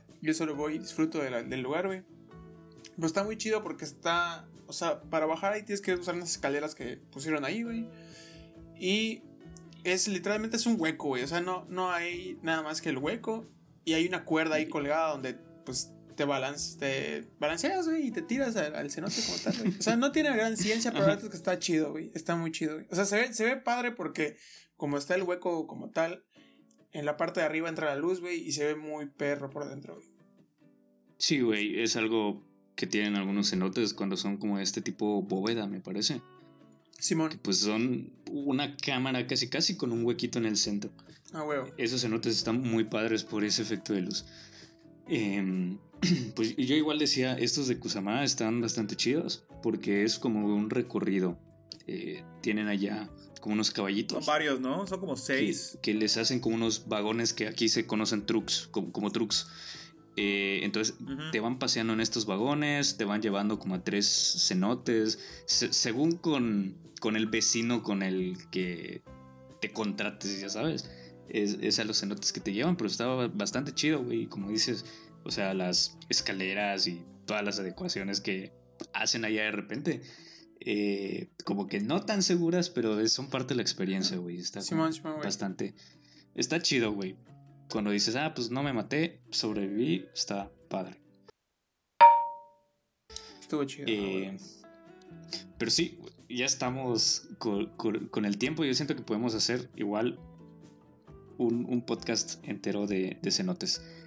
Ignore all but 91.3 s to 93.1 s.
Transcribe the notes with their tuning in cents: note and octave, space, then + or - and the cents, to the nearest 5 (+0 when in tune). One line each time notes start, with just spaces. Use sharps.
D5 -15 A#5 +0